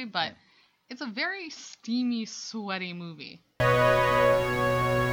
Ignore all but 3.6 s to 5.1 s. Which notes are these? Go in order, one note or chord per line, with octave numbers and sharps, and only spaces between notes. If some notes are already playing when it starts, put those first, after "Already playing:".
Already playing: B2 B4 C#5 D#5
B2